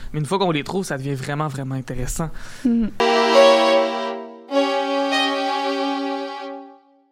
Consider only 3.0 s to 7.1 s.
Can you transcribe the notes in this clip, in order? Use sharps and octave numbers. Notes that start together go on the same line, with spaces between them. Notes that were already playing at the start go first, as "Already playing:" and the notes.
Already playing: A#3 E4 G4
C#5
C#4 G4 C#5
D#5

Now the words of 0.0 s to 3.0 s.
Mais une fois qu'on les trouve, ça devient vraiment, vraiment intéressant. Mhm.